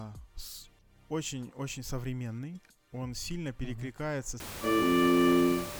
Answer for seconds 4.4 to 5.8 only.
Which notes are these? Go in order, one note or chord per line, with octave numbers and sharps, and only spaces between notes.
A2 D5
F2